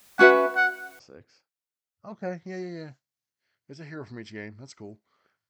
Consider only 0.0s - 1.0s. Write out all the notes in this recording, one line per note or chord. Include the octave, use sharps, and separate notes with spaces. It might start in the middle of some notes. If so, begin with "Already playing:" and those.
C#4 F#4 B4 E5 F#5
F#5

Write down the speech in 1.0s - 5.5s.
six. Okay, yeah, yeah, yeah. It's a hero from each game. That's cool.